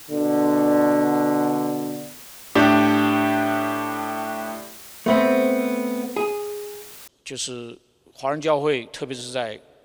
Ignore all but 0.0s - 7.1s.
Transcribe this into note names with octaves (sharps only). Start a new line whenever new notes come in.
B2 D3
A2 D4 G4
A3 B3 C4
G#4